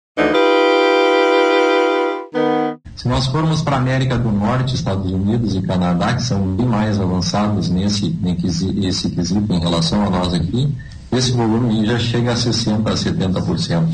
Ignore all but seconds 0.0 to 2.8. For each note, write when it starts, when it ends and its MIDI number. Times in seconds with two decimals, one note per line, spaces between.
0.18 0.32 38
0.18 0.32 50
0.18 0.32 52
0.18 0.32 53
0.18 0.32 63
0.33 2.24 63
0.33 2.24 65
0.33 2.24 67
0.33 2.24 71
2.34 2.69 51
2.34 2.69 59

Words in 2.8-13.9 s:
Se nós formos para a América do Norte, Estados Unidos e Canadá, que são bem mais avançados nesse, nesse quesito em relação a nós aqui, esse volume já chega a 60% a 70%.